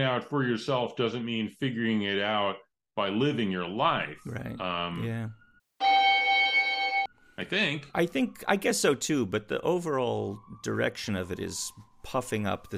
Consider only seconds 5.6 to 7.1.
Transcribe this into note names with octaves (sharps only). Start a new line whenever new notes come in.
G5 C#7